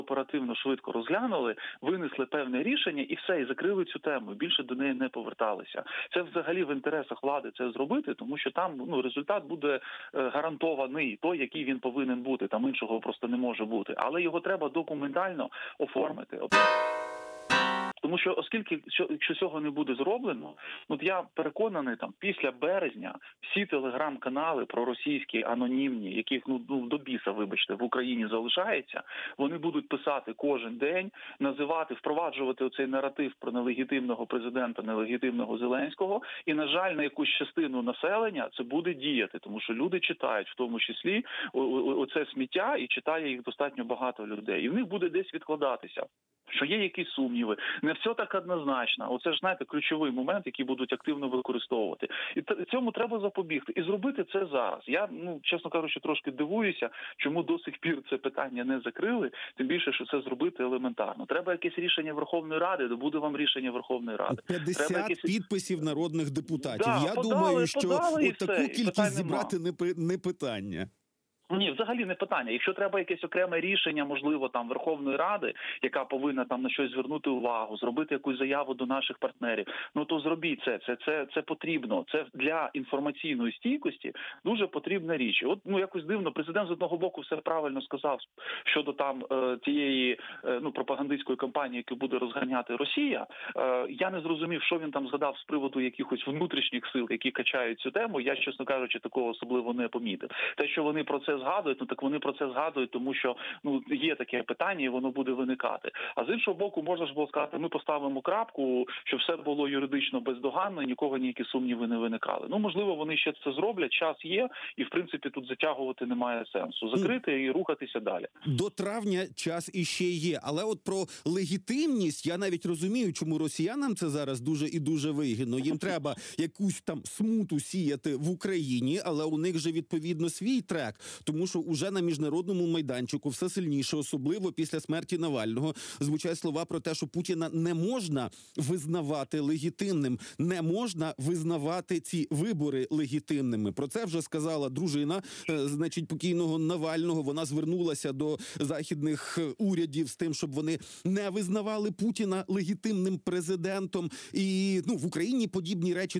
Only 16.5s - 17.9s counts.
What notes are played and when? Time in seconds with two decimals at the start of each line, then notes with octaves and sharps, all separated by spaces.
16.52 D#4 F#4 A4 B4 C5 D#5
17.50 G3 C4 F#4 G4 A#4 E5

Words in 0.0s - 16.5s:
оперативно швидко розглянули, винесли певне рішення і все, і закрили цю тему. Більше до неї не повернули поверталися. Це взагалі в інтересах влади це зробити, тому що там ну результат буде е, гарантований, той, який він повинен бути. Там іншого просто не може бути, але його треба документально оформити.